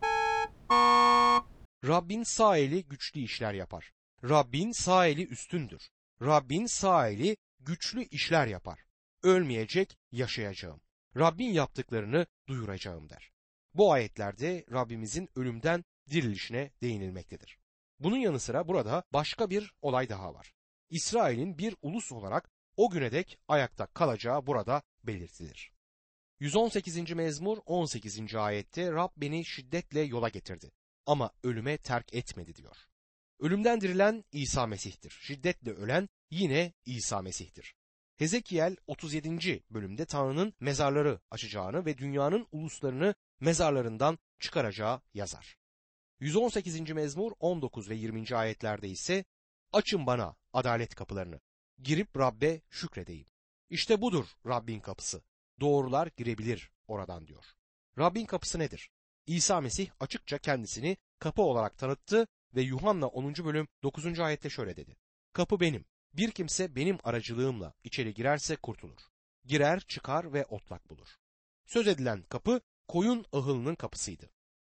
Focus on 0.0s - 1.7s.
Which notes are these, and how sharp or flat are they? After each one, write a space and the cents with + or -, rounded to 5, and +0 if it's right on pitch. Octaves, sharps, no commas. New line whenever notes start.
A4 +20 G#5 +0
B3 -45 A5 +25 C#6 -20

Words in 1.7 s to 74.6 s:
Rabbin sağ eli güçlü işler yapar. Rabbin sağ eli üstündür. Rabbin sağ eli güçlü işler yapar. Ölmeyecek, yaşayacağım. Rabbin yaptıklarını duyuracağım der. Bu ayetlerde Rabbimizin ölümden dirilişine değinilmektedir. Bunun yanı sıra burada başka bir olay daha var. İsrail'in bir ulus olarak o güne dek ayakta kalacağı burada belirtilir. 118. mezmur 18. ayette Rab beni şiddetle yola getirdi ama ölüme terk etmedi diyor. Ölümden dirilen İsa Mesih'tir. Şiddetle ölen yine İsa Mesih'tir. Hezekiel 37. bölümde Tanrı'nın mezarları açacağını ve dünyanın uluslarını mezarlarından çıkaracağı yazar. 118. mezmur 19 ve 20. ayetlerde ise açın bana adalet kapılarını girip Rabbe şükredeyim. İşte budur Rabbin kapısı. Doğrular girebilir oradan diyor. Rabbin kapısı nedir? İsa Mesih açıkça kendisini kapı olarak tanıttı ve Yuhanna 10. bölüm 9. ayette şöyle dedi. Kapı benim. Bir kimse benim aracılığımla içeri girerse kurtulur. Girer, çıkar ve otlak bulur. Söz edilen kapı koyun ahılının kapısıydı.